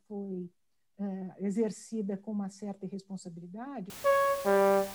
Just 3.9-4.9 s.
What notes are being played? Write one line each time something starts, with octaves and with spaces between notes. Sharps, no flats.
C#5
G3